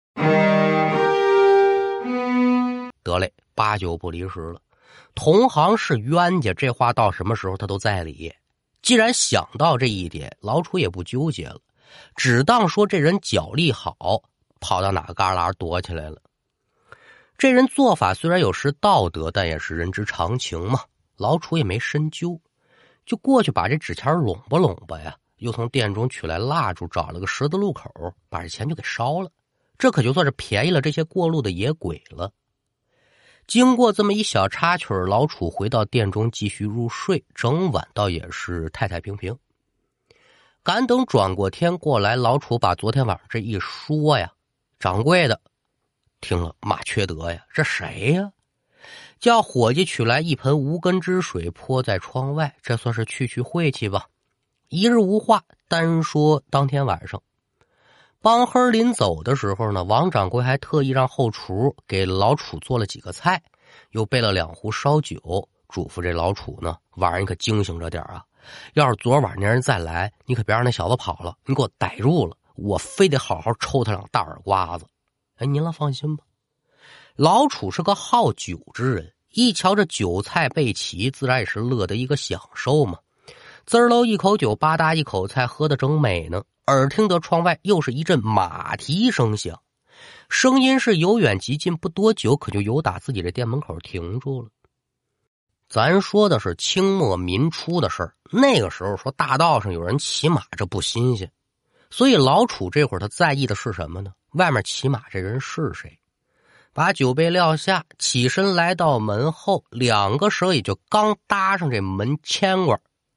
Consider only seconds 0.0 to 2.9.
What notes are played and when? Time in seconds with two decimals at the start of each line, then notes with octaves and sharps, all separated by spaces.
0.19 D#3 G3
0.93 G4 A#4
2.02 B3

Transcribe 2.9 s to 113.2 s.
得嘞，八九不离十了。同行是冤家，这话到什么时候他都在理。既然想到这一点，老楚也不纠结了，只当说这人脚力好。跑到哪旮旯躲起来了？这人做法虽然有失道德，但也是人之常情嘛。老楚也没深究，就过去把这纸钱拢吧拢吧呀，又从店中取来蜡烛，找了个十字路口，把这钱就给烧了。这可就算是便宜了这些过路的野鬼了。经过这么一小插曲，老楚回到店中继续入睡。整晚倒也是太太平平。赶等转过天过来，老楚把昨天晚上这一说呀。掌柜的听了骂缺德呀！这谁呀？叫伙计取来一盆无根之水泼在窗外，这算是去去晦气吧。一日无话，单说当天晚上，帮黑临走的时候呢，王掌柜还特意让后厨给老楚做了几个菜，又备了两壶烧酒，嘱咐这老楚呢，晚上可惊醒着点啊！要是昨晚那人再来，你可别让那小子跑了，你给我逮住了。我非得好好抽他两大耳刮子！哎，您了放心吧，老楚是个好酒之人，一瞧这酒菜备齐，自然也是乐得一个享受嘛。滋儿喽一口酒，吧嗒一口菜，喝得正美呢。耳听得窗外又是一阵马蹄声响，声音是由远及近，不多久可就由打自己的店门口停住了。咱说的是清末民初的事儿，那个时候说大道上有人骑马，这不新鲜。所以老楚这会儿他在意的是什么呢？外面骑马这人是谁？把酒杯撂下，起身来到门后，两个手也就刚搭上这门牵挂，